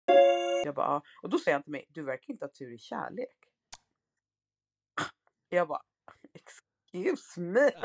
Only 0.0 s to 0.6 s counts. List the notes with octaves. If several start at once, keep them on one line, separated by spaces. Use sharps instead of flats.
F4 C#5 F5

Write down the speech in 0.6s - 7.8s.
Jag bara, "Ja." och då säger han till mig, du verkar inte ha tur i kärlek. Jag bara, excuse me.